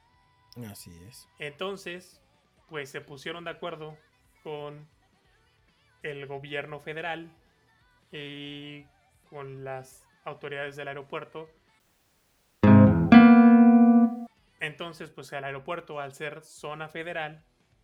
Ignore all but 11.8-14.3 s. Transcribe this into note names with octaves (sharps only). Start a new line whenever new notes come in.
G#2 C3
E2
A#3 B3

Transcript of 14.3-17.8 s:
Entonces, pues el aeropuerto, al ser zona federal,